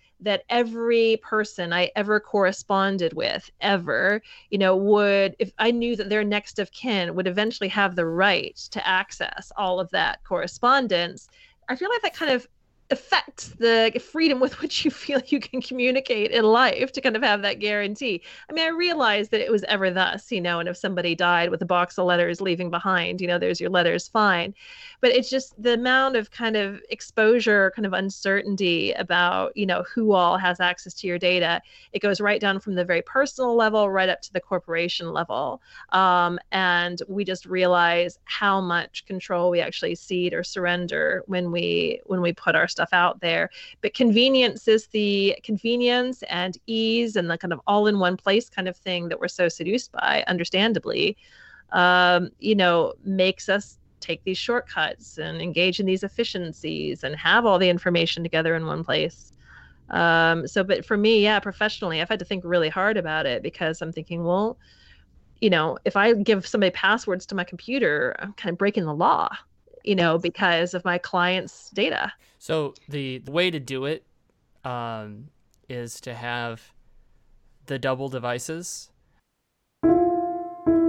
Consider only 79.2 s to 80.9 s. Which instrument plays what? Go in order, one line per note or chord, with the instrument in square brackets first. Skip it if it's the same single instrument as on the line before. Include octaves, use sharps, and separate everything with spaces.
[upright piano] E4
F4
E4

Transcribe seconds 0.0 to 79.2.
that every person I ever corresponded with, ever, you know, would, if I knew that their next of kin would eventually have the right to access all of that correspondence, I feel like that kind of affects the freedom with which you feel you can communicate in life to kind of have that guarantee. I mean, I realize that it was ever thus, you know, and if somebody died with a box of letters leaving behind, you know, there's your letters, fine. But it's just the amount of kind of exposure, kind of uncertainty about, you know, who all has access to your data. It goes right down from the very personal level right up to the corporation level. Um, and we just realize how much control we actually cede or surrender when we when we put our stuff out there. But convenience is the convenience and ease and the kind of all in one place kind of thing that we're so seduced by, understandably, um, you know, makes us take these shortcuts and engage in these efficiencies and have all the information together in one place. Um, so, but for me, yeah, professionally, I've had to think really hard about it because I'm thinking, well, you know, if I give somebody passwords to my computer, I'm kind of breaking the law, you know, because of my client's data. So the, the way to do it um, is to have the double devices